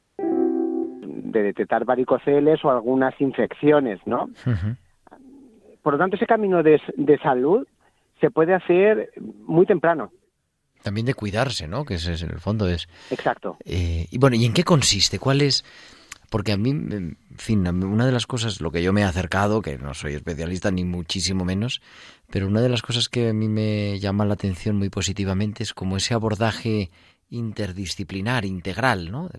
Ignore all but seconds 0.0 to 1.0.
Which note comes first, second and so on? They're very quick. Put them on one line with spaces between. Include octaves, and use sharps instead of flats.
G4 E4 F#4 C4